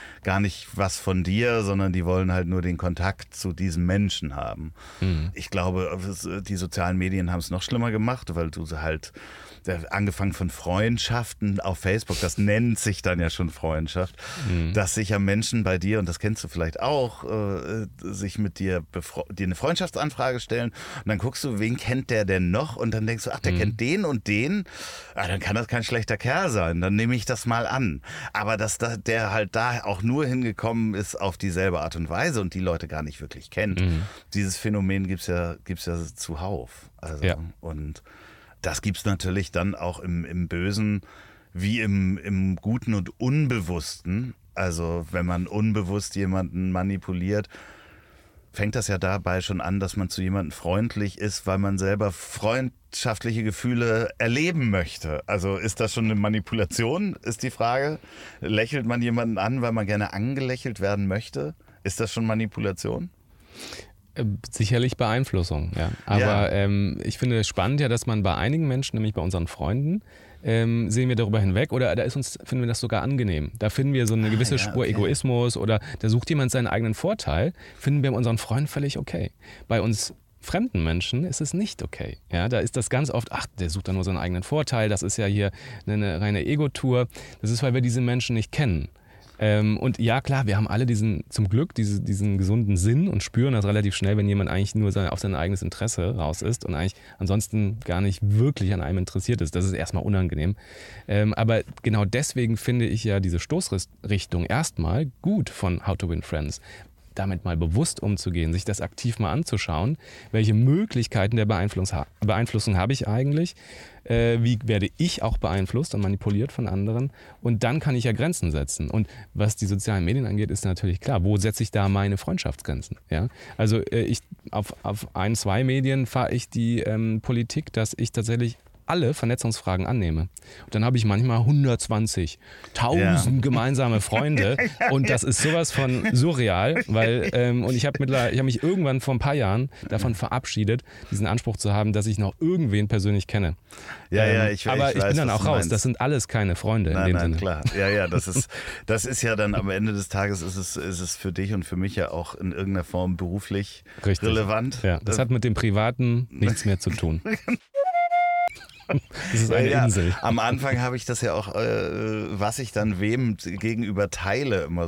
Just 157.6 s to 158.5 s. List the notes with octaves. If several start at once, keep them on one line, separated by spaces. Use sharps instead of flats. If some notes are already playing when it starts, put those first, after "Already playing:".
C#5
F#5
F5
F5